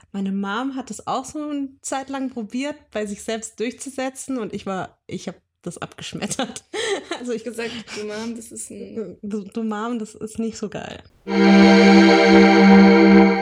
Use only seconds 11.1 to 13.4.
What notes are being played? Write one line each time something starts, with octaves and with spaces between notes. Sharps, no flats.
G3 E4 A#4 G5 C7 C#7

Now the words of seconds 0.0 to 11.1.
Meine Mom hat es auch so eine Zeit lang probiert, bei sich selbst durchzusetzen und ich war, ich habe das abgeschmettert. Also ich gesagt, du Mom, das ist ein. du, du Mom, das ist nicht so geil.